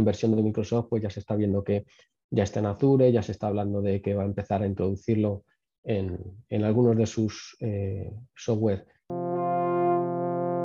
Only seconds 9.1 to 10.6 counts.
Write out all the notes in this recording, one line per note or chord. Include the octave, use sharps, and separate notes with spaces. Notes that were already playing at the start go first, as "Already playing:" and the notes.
Already playing: C3 F3
F4